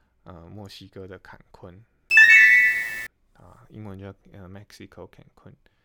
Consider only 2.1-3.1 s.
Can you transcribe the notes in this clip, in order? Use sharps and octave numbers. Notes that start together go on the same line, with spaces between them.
E7
A6
A#6
C#7
B6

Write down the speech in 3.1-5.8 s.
啊，英文叫呃 Mexico Cancun，